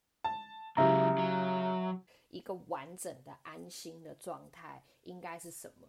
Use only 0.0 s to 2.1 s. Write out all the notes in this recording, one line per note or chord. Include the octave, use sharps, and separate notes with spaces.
A5
C#2 C#3 F#3 E4 G4 E5 A#5
F#3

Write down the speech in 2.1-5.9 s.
一个完整的安心的状态应该是什么？